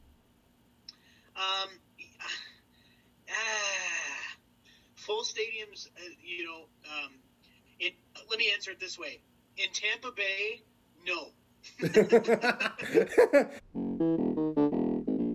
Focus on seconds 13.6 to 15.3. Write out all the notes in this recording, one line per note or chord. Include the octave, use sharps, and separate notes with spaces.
F#1
E3
E1
D#3
D3
E1
G#1
A#1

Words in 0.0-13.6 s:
Um, ah, full stadiums. Uh, you know, um, it, let me answer it this way: in Tampa Bay, no. but